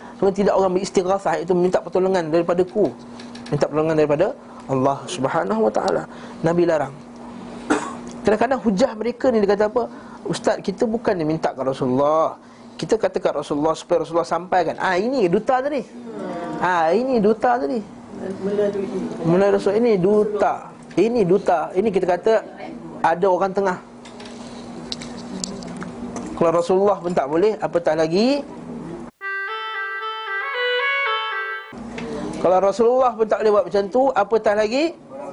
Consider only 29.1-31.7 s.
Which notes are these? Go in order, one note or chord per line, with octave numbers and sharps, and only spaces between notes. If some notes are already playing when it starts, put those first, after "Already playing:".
G4
A4
G4
A4
G4
C#5
B4
C#5
A4
G4